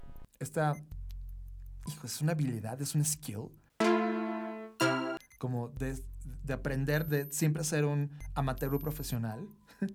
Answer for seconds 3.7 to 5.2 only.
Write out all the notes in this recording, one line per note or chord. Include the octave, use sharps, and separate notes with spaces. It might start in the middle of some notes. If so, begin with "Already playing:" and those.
A3 E4 F4
C3 E4 F6